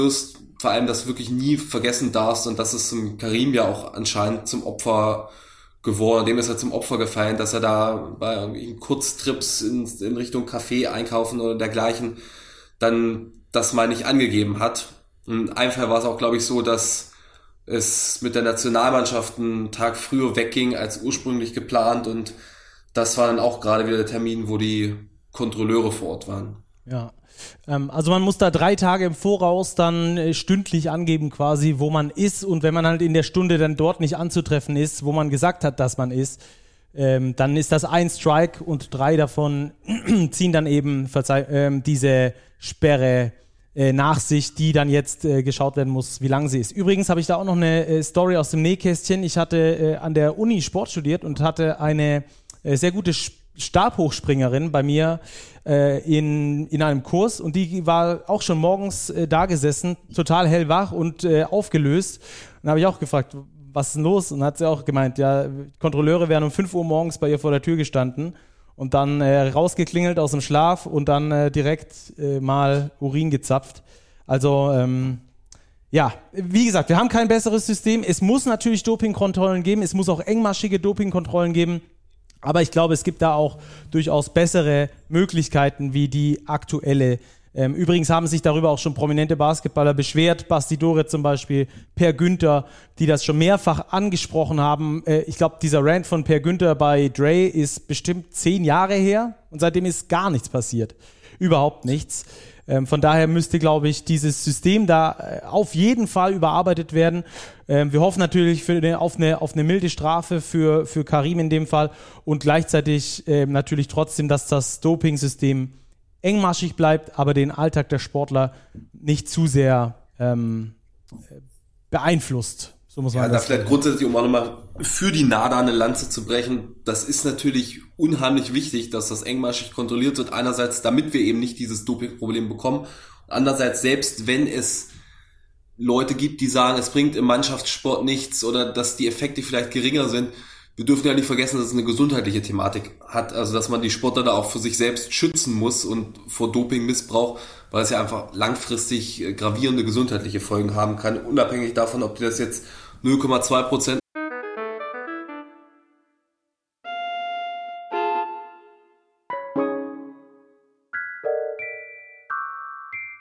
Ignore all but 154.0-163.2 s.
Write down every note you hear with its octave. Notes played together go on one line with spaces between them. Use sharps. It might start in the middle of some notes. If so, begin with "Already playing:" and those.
D#4
B3
G#4
A3
D5
B3
E4
D4
F5
F4 G#4 A5
C#5 B5
C#4 D#4 G#4 C#5 C#6 D#6
F6 F#6 G#6 B6
A4 A#4 D5 D#5 F#5
B6 D7
C#6 D6 E6 F#6 G6
C7 D7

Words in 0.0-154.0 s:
wirst, vor allem das wirklich nie vergessen darfst und das ist im Karim ja auch anscheinend zum Opfer geworden, dem ist er zum Opfer gefallen, dass er da bei Kurztrips in, in Richtung Café einkaufen oder dergleichen dann das mal nicht angegeben hat. Und einfach war es auch, glaube ich, so, dass es mit der Nationalmannschaft einen Tag früher wegging als ursprünglich geplant und das war dann auch gerade wieder der Termin, wo die Kontrolleure vor Ort waren. Ja. Ähm, also man muss da drei Tage im Voraus dann äh, stündlich angeben quasi, wo man ist und wenn man halt in der Stunde dann dort nicht anzutreffen ist, wo man gesagt hat, dass man ist, ähm, dann ist das ein Strike und drei davon ziehen dann eben ähm, diese Sperre äh, nach sich, die dann jetzt äh, geschaut werden muss, wie lang sie ist. Übrigens habe ich da auch noch eine äh, Story aus dem Nähkästchen. Ich hatte äh, an der Uni Sport studiert und hatte eine äh, sehr gute Stabhochspringerin bei mir äh, in, in einem Kurs und die war auch schon morgens äh, da gesessen, total hellwach und aufgelöst. Und habe ich auch gefragt, was ist denn los? Und hat sie auch gemeint, ja, Kontrolleure wären um 5 Uhr morgens bei ihr vor der Tür gestanden und dann äh, rausgeklingelt aus dem Schlaf und dann äh, direkt äh, mal Urin gezapft. Also ähm, ja, wie gesagt, wir haben kein besseres System. Es muss natürlich Dopingkontrollen geben, es muss auch engmaschige Dopingkontrollen geben. Aber ich glaube, es gibt da auch durchaus bessere Möglichkeiten wie die aktuelle Ähm, übrigens haben sich darüber auch schon prominente Basketballer beschwert, Basti Dore zum Beispiel, Per Günther, die das schon mehrfach angesprochen haben. Äh, ich glaube, dieser Rant von Per Günther bei Dre ist bestimmt zehn Jahre her und seitdem ist gar nichts passiert. Überhaupt nichts. Ähm, von daher müsste, glaube ich, dieses System da äh, auf jeden Fall überarbeitet werden. Ähm, wir hoffen natürlich für eine, auf, eine, auf eine milde Strafe für, für Karim in dem Fall und gleichzeitig ähm, natürlich trotzdem, dass das Doping-System engmaschig bleibt, aber den Alltag der Sportler nicht zu sehr ähm, beeinflusst. So muss man ja, da vielleicht grundsätzlich, um auch nochmal für die NADA eine Lanze zu brechen, das ist natürlich unheimlich wichtig, dass das engmaschig kontrolliert wird. Einerseits, damit wir eben nicht dieses Dopingproblem bekommen. Andererseits, selbst wenn es Leute gibt, die sagen, es bringt im Mannschaftssport nichts oder dass die Effekte vielleicht geringer sind, wir dürfen ja nicht vergessen, dass es eine gesundheitliche Thematik hat, also dass man die Sportler da auch für sich selbst schützen muss und vor Dopingmissbrauch, weil es ja einfach langfristig äh, gravierende gesundheitliche Folgen haben kann, unabhängig davon, ob dir das jetzt 0,2%